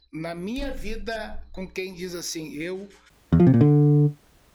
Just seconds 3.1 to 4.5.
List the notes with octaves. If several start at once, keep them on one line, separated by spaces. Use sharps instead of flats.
E2
F3
C3
A#2
D3